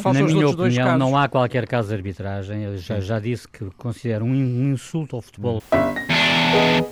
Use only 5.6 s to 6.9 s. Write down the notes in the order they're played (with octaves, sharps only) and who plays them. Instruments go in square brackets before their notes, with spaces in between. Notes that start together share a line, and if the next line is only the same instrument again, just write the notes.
[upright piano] G1 E5
A#6
[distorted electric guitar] E2 D4
[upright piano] B3 G#4 D#5